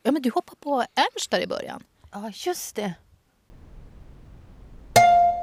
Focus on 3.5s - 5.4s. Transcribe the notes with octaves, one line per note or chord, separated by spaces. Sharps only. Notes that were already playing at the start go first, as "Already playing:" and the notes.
F5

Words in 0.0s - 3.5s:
Ja, men du hoppade på Ernst där i början. Ja, just det.